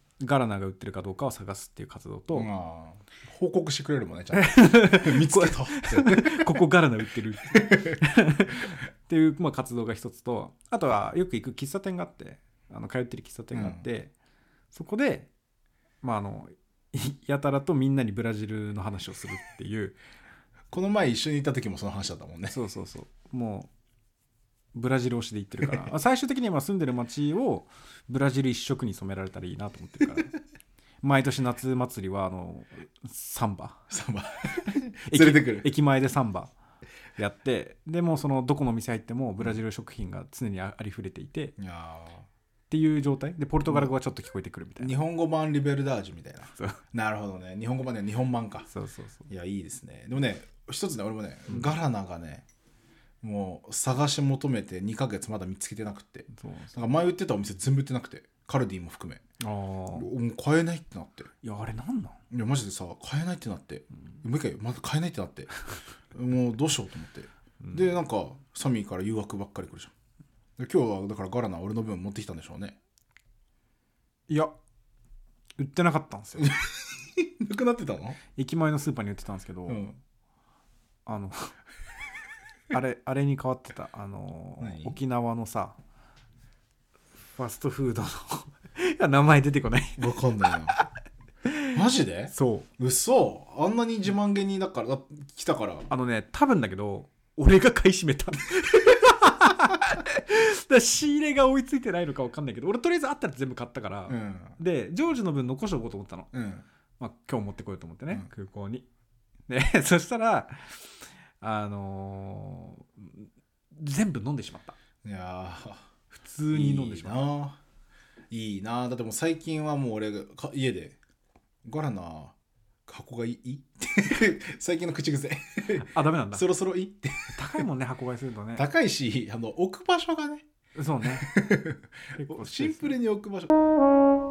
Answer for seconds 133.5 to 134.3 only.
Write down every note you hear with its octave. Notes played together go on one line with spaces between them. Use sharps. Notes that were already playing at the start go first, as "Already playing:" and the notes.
Already playing: D#4
C#4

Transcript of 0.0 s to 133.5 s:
ガラナが売ってるかどうかを探すっていう活動と、まあ。報告してくれるもんねちゃんと。見つけたここガラナ売ってるっていう、まあ、活動が一つとあとはよく行く喫茶店があってあの通ってる喫茶店があって、そこでまああのい やたらとみんなにブラジルの話をするっていう。この前一緒にいた時もその話だったもんね。そうそうそう。もうブラジル推しで行ってるから。最終的には今住んでる街をブラジル一色に染められたらいいなと思ってるから。毎年夏祭りはあのサンバ。サンバ。連れてくる。駅駅前でサンバやって。でもうそのどこの店入ってもブラジル食品が常にあありふれていて。っていう状態。でポルトガル語がちょっと聞こえてくるみたいな、ー日本語版リベルダージュみたいな。そう。なるほどね。日本語版で日本版か。そうそうそう。いやいいですね。でもね一つね俺もね、ガラナがね もう探し求めて2ヶ月まだ見つけてなくて。そうなんか前売ってたお店全部売ってなくて。カルディも含め。ああもう買えないってなって。いやあれなんなん？いやマジでさ買えないってなって、もう一回まだ買えないってなって。もうどうしようと思って、でなんかサミーから誘惑ばっかり来るじゃん。で今日はだからガラナ俺の分持ってきたんでしょうね。いや売ってなかったんですよ。なくなってたの？駅前のスーパーに売ってたんですけど、うん。あのあれあれに変わってた。あの何？沖縄のさファストフードの。いや名前出てこない。わかんないなマジで？そう。嘘。あんなに自慢げにだからだ来たから。あのね多分だけど俺が買い占めた。だ仕入れが追いついてないのか分かんないけど俺とりあえずあったら全部買ったから、うん。でジョージの分残しておこうと思ったの、うん。まあ、今日持ってこようと思ってね、うん。空港に。で そしたらあのー全部飲んでしまった。いやー。普通に飲んでしまった。いいないいなだってもう最近はもう俺がか家でガラナ箱がいい？最近の口癖。あダメなんだ。そろそろいい？って高いもんね箱買いするとね。高いしあの置く場所がね。そうね。シンプルに置く場所。